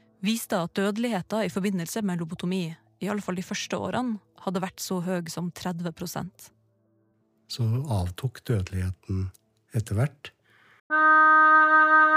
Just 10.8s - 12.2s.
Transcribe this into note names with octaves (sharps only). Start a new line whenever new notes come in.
D#4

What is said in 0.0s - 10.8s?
viste at dødeligheten i forbindelse med lobotomi, i alle fall de første årene, hadde vært så høy som 30% Så avtok dødeligheten etter hvert,